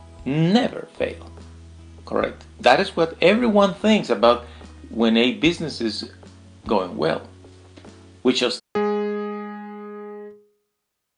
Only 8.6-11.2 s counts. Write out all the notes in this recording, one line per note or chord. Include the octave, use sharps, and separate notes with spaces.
G#3 G#4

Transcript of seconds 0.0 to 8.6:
never fail. Correct. That is what everyone thinks about when a business is going well we just